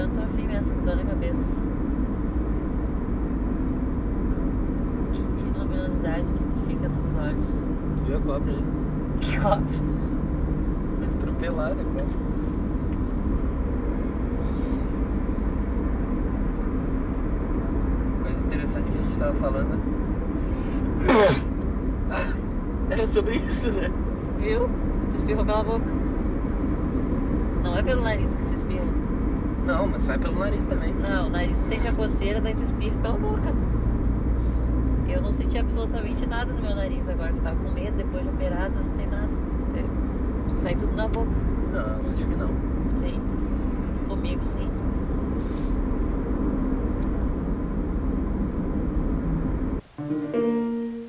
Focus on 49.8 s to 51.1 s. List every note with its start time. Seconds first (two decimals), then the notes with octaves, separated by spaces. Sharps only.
49.98 D3
50.10 D#3
50.22 D4
50.34 A#3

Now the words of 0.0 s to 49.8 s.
eu tô afim mesmo, com dor na cabeça. Que luminosidade que fica nos olhos. Tu viu a cobra ali? Que cobra. Atropelada a cobra. Coisa interessante que a gente tava falando. Era sobre isso, né? Viu? Tu espirrou pela boca. Não é pelo nariz que se espirra. Não, mas vai pelo nariz também. Não, o nariz sente a coceira, daí tu espirra pela boca. Eu não senti absolutamente nada no meu nariz agora, que eu tava com medo depois de operada, não tem nada. Eu- Sai tudo na boca. Não, acho que não. Sim. Comigo sim.